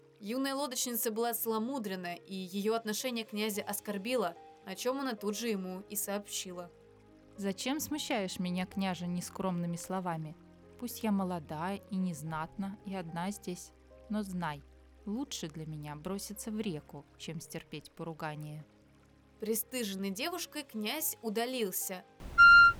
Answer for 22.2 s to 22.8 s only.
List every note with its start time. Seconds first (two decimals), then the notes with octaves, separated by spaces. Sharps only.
22.38 F6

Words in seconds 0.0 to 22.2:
Юная лодочница была целомудренна, и ее отношение князя оскорбило, о чем она тут же ему и сообщила. Зачем смущаешь меня, княже, нескромными словами? Пусть я молодая и незнатна, и одна здесь, но знай, лучше для меня броситься в реку, чем стерпеть поругание. Престыженный девушкой князь удалился,